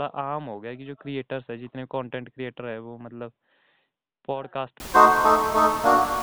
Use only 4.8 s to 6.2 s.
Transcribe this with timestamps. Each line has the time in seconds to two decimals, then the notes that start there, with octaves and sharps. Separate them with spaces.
4.94 A3 D#4 F#4 C5
5.24 A3 D#4 A4
5.53 A3 D#4 A4
5.84 A#3 D4 F#4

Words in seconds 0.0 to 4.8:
आम हो गया कि जो क्रिएटर्स है जितने कंटेंट क्रिएटर है वो मतलब पॉडकास्ट